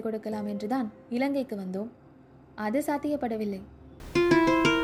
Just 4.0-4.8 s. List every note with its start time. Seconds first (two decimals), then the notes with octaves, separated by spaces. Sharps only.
4.15 F4
4.31 E4
4.47 C5
4.65 A#4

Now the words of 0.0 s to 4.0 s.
கொடுக்கலாம் என்றுதான் இலங்கைக்கு வந்தோம். அது சாத்தியப்படவில்லை.